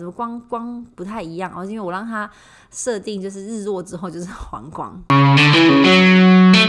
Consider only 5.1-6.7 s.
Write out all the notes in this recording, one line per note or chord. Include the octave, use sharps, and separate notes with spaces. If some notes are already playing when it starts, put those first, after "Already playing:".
Already playing: C#3
D3
E3
C#3
F#3
A3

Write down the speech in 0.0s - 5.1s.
怎么光光不太一样？”哦，因为我让它设定就是日落之后就是黄光。